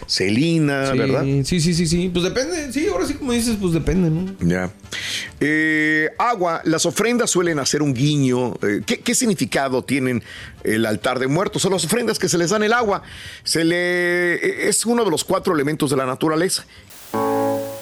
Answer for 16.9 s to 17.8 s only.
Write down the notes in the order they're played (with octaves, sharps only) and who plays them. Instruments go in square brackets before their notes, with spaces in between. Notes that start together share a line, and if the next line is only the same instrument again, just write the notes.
[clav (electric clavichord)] A2 [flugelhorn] C#4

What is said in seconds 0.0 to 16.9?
Celina, Sí, ¿verdad? Sí, sí, sí, sí. Pues depende. Sí, ahora sí, como dices, pues depende, ¿no? Ya. Eh, agua, las ofrendas suelen hacer un guiño. Eh, ¿qué, significado tienen el altar de muertos? Son las ofrendas que se les dan el agua. Se le, eh, es uno de los cuatro elementos de la naturaleza.